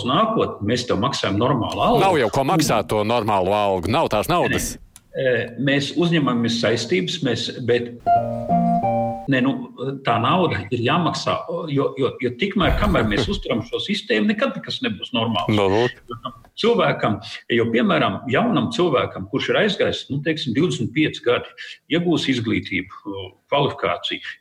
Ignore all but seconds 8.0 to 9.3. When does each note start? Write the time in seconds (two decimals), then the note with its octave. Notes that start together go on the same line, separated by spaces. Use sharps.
8.06 F5
8.15 A#2 D#5
8.49 F3 A#3 F5
8.82 A#2 G5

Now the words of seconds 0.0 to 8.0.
nākotni mēs tev maksājam normālu algu. Nav jau ko maksāt to normālo algu, nav tās naudas. Ne. Mēs uzņemamies saistības, mēs, bet